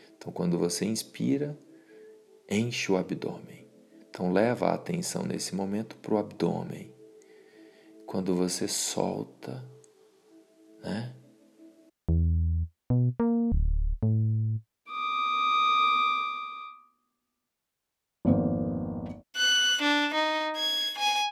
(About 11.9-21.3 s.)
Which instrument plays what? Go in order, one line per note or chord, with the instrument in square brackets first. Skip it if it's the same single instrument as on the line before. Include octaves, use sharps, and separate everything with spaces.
[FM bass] E2
B2
A#3
D1
A2
[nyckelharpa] D6 D#6
[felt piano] G#1 F2 A#3 B3 C5
[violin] F#6
D4
D#4
G#6
G#5